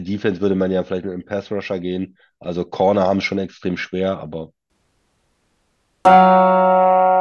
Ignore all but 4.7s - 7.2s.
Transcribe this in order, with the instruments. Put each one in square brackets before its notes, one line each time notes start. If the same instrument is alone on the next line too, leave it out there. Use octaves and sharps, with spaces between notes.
[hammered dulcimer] F#3 F5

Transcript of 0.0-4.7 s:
Defense würde man ja vielleicht mit einem Pass Rusher gehen. Also Corner haben schon extrem schwer, aber